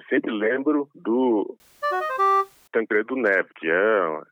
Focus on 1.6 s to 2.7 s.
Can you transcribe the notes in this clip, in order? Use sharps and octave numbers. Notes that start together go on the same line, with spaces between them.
D5
F#4
D#5
C5
G4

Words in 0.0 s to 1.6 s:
sempre lembro do